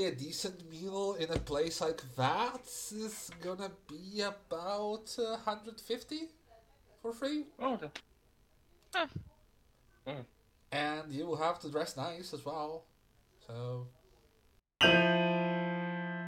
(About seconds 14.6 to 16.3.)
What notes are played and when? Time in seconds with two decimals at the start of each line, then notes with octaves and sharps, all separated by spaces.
14.81 F3 E4 G6 D#7 F7 F#7